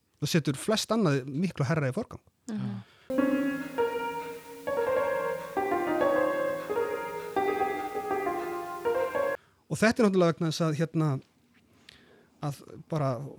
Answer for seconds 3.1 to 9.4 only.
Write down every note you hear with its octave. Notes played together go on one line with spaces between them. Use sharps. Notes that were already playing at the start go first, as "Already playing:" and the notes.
Already playing: C4
C#4
A#4
C#5
A#4
C5
C#5
G4
F4
D#4
C#5
C5
G#4
A#4
G4
G#4
G4
G#4
G4
F4
A#4
C5
C#5